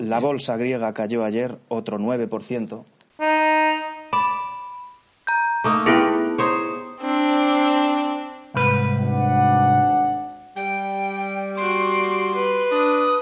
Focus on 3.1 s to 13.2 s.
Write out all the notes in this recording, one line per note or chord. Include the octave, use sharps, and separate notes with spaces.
D#4
D5 B5
A#5 G6
A3 A#3 D#4
B3 E4 G4 G#4 B4 G5
D#4 C5 C#5
C4 D4
C2 G#2 B4
G#1 D4 F#5
G3 G5
F#4 C6 D6
B4
D4 D#6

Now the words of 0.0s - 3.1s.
La bolsa griega cayó ayer otro 9%